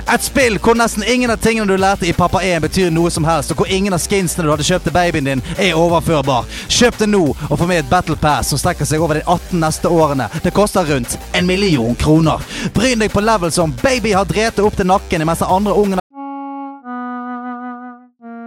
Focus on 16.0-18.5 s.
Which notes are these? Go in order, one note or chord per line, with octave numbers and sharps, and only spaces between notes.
C#4
B3
A#3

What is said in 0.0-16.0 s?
Et spill hvor nesten ingen av tingene du lærte i Pappa 1 betyr noe som helst, og hvor ingen av skinsene du hadde kjøpt til babyen din, er overførbar. Kjøp det nå, og få med et Battle Pass som strekker seg over de 18 neste årene. Det koster rundt en million kroner. Bryn deg på level som baby har drete opp til nakken mens den andre ungen